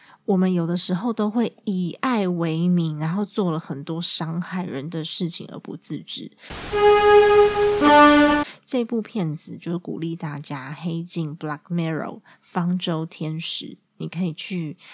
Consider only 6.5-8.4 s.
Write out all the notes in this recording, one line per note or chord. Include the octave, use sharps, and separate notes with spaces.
G#4
D4